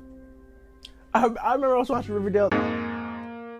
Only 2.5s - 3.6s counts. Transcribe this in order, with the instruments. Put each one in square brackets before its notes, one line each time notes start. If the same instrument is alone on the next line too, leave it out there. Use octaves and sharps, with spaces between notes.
[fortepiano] F2 G#2 G#3 [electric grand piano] A#3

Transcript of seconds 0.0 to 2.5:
I, I remember I was watching Riverdale.